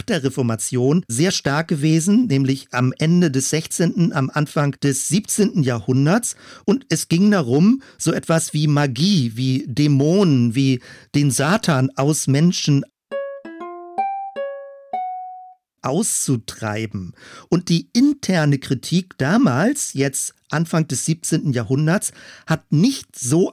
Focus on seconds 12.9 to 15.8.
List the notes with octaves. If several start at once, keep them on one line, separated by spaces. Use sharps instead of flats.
C#5
E4
F4
G5
C#5
F#5